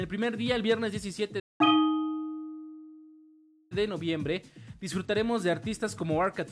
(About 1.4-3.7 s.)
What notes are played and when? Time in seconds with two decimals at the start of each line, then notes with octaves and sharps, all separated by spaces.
1.60 D#4 F5 D#6 D#7 G7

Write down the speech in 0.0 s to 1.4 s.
el primer día, el viernes 17